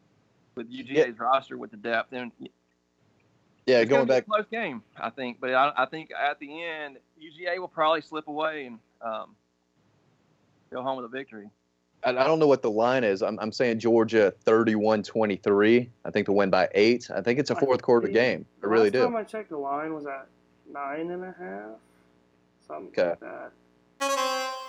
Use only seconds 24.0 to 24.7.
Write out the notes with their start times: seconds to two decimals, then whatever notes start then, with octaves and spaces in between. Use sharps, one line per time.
24.01 C#4
24.09 C#5
24.17 C4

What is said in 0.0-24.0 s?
with UGA's roster with the depth and Yeah, going back. close game, I think. But I, I think at the end, UGA will probably slip away and um, go home with a victory. I I don't know what the line is. I'm, I'm saying Georgia 31 23. I think to win by eight. I think it's a fourth quarter game. I really Last do. time I checked, the line was at nine and a half, something Okay. like that.